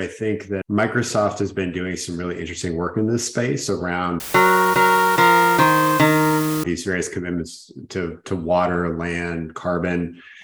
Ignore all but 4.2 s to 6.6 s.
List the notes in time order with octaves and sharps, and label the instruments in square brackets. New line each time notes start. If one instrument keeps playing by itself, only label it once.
[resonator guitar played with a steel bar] F#3 [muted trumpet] A#4
[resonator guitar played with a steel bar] F#3 [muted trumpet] A#4
[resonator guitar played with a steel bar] F3 [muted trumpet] A#4
[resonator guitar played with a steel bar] D#3 [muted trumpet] C5
[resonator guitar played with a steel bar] D#3 [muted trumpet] A#4